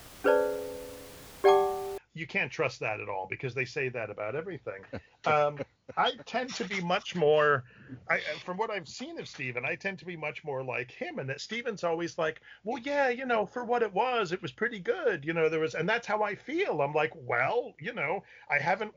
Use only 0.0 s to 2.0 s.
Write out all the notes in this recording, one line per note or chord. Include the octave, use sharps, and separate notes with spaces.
C#4 G#4 B4 C5 D5 A5
G4 D5 F#5 G5 A5 D6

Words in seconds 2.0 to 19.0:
you can't trust that at all because they say that about everything. Um, I tend to be much more, I, from what I've seen of Stephen, I tend to be much more like him, and that Stephen's always like, well, yeah, you know, for what it was, it was pretty good, you know, there was, and that's how I feel. I'm like, well, you know, I haven't